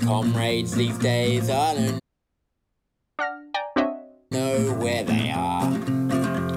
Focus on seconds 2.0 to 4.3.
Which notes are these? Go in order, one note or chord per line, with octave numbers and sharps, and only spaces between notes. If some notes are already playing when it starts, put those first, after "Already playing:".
D4 F#5 F6 A#6
D5 G5 G#5 A#5
C4 D4 F#4 C#5 D#5 E5